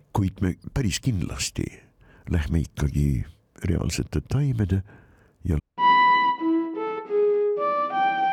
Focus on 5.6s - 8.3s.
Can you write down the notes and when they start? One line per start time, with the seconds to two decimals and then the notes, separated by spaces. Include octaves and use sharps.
5.80 B5
6.41 E4
6.77 A4
7.08 G#4
7.59 D5
7.94 G5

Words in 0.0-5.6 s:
kuid me päris kindlasti lähme ikkagi reaalsete taimede ja